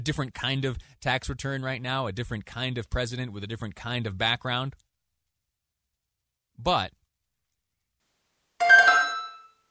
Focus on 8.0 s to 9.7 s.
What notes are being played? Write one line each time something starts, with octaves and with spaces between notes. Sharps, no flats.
F5
G6
F5
E6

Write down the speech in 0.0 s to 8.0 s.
different kind of tax return right now, a different kind of president with a different kind of background. But,